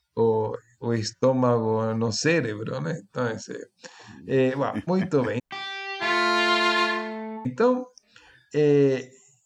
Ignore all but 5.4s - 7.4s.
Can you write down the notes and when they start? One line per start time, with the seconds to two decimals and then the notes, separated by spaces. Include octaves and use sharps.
5.52 G4
6.02 A3 F4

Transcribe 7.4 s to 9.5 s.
Então, é,